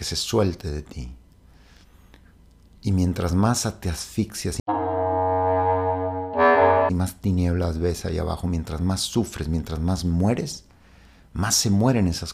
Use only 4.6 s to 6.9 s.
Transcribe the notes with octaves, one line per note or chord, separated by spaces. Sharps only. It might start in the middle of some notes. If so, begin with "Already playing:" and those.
G#2
F#2
E2
F#2